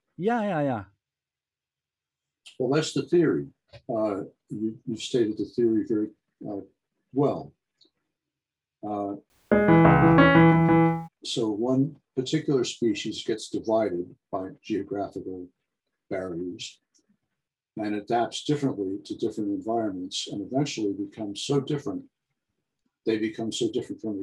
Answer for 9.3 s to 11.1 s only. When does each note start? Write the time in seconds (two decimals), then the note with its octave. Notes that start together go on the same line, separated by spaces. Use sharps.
9.51 G#3
9.68 E3
9.85 C#2
10.02 E3
10.18 C#4
10.35 E3
10.52 E3
10.69 E3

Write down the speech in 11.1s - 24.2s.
so one particular species gets divided by geographical barriers and adapts differently to different environments and eventually becomes so different, they become so different from